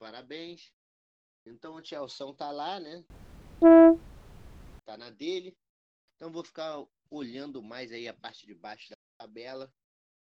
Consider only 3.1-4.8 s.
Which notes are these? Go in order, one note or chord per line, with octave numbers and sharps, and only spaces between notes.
E4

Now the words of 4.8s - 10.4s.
Tá na dele. Então vou ficar olhando mais aí a parte de baixo da tabela.